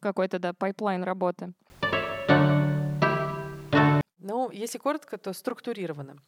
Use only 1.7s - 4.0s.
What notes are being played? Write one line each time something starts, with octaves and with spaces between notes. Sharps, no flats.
D5
C#5 E5
D3 F#3 A3 D5 F#5
E4 G4
D3 A3 F#4 A4